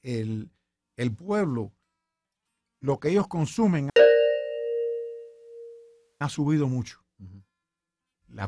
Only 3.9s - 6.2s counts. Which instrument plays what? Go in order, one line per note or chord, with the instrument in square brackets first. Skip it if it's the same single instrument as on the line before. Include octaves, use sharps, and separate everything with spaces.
[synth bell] A#4 [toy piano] C5 D5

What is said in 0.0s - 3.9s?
el, el pueblo, lo que ellos consumen